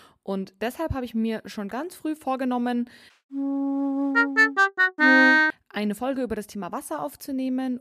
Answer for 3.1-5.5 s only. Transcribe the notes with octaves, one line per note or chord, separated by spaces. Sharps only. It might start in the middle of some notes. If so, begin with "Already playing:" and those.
C#4
A#4
A4
G4
F#4
C4 D#4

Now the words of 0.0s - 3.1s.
Und deshalb habe ich mir schon ganz früh vorgenommen,